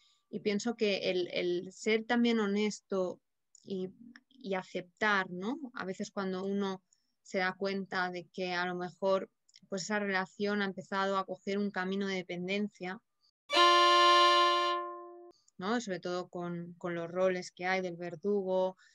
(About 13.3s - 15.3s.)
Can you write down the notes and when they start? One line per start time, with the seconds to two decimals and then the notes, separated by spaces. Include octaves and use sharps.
13.51 F4 D5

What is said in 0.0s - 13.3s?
y pienso que el, ser también honesto y, aceptar, ¿no? A veces cuando uno se da cuenta de que a lo mejor pues esa relación ha empezado a coger un camino de dependencia,